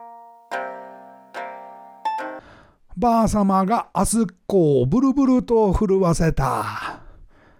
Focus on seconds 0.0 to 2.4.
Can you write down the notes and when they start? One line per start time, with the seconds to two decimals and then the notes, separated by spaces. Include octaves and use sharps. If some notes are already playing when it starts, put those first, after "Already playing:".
Already playing: A#3
0.51 C3 G3 A#3
1.34 C3 G3 A#3
2.05 A5
2.18 C3 D#3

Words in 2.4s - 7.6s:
ばあ様があすっこをブルブルと震わせた。